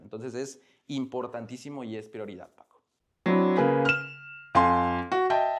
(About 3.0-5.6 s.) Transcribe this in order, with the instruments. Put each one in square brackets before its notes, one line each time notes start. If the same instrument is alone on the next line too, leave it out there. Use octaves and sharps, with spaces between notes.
[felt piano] F#3 C4 D4 E4
C#3 A#3 G#4 B4
F6 E7
F2 F5 G#5 C6
F#4
D#5 E5 G5 A5